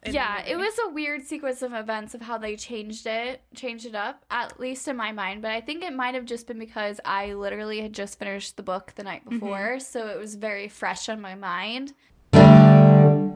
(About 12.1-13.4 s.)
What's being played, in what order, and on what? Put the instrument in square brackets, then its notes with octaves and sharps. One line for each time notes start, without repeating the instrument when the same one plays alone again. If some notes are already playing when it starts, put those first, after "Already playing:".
[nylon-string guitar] D3 G3 A3 D4